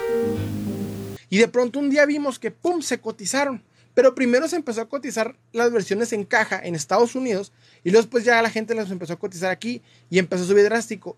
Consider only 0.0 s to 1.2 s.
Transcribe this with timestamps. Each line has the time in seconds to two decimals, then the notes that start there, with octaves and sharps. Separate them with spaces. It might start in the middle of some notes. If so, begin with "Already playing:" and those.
Already playing: G4 A#4
0.09 A#3
0.22 G#2
0.37 G#1
0.52 G#2
0.67 G3
0.81 G3
0.95 G3